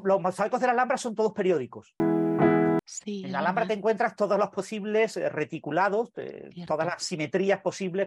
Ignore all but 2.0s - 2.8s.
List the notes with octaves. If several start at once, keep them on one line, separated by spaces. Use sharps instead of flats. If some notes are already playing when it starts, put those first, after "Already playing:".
Already playing: E3 G#3 B3 E4 G#4
E3 G#3 B3 E4 G#4